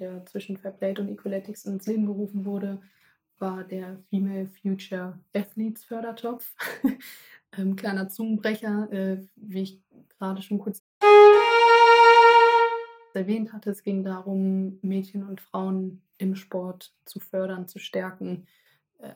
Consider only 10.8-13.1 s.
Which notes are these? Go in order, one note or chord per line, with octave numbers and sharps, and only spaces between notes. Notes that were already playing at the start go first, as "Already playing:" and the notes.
G#4
A#4